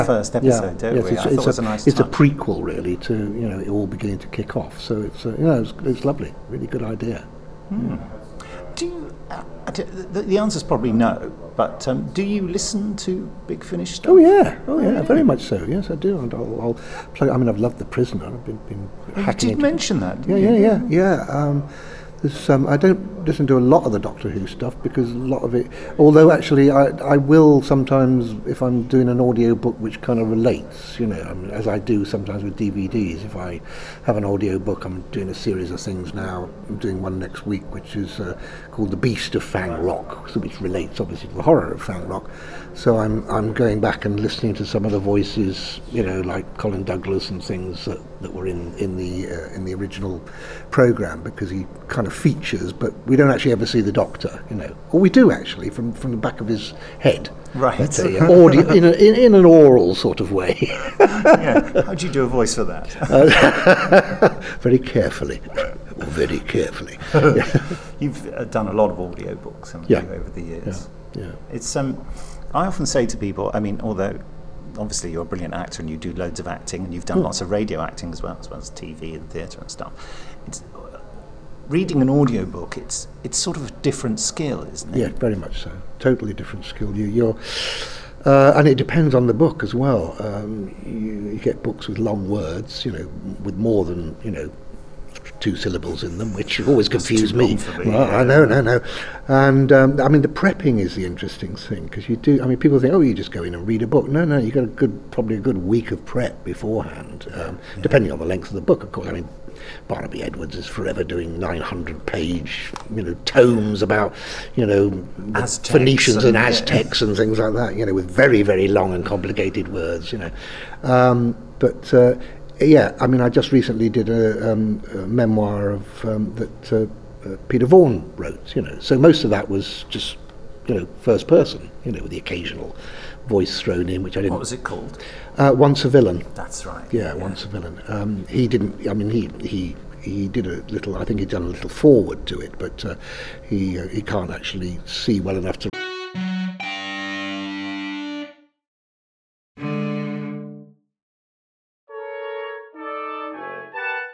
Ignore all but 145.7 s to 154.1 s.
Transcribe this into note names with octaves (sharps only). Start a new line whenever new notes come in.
F#4
F#3
D4 G5
D3 G#3
A4 A#4 C#5
D#4 A4 D5
F#1 A3 G#5
G4 A#4 B4 F#5 A5